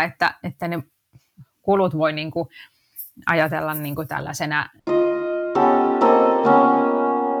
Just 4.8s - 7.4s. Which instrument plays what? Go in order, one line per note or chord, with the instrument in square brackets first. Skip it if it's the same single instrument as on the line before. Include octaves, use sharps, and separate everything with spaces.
[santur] F4 D#5
B3 C#4 G4 A4
A#3 C4 A4 D#5
A#3 B3 C#4